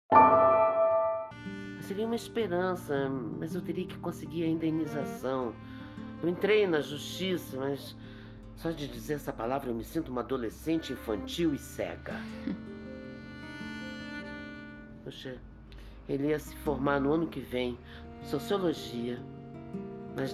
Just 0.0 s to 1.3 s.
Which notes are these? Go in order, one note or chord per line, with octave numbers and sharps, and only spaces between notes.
E5 A5 D6